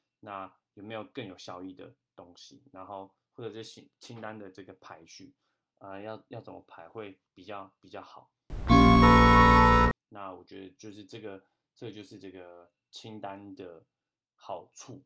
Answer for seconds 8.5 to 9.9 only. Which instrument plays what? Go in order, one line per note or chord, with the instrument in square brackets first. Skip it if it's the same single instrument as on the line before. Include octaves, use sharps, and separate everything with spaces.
[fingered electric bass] A#1 [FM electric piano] A#3 C#4 G4 [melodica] F4 [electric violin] C#6
[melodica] A4 B4 A#5
[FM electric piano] A5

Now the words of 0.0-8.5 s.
那有没有更有效益的东西？然后或者是清清单的这个排序，啊，要要怎么排会比较比较好？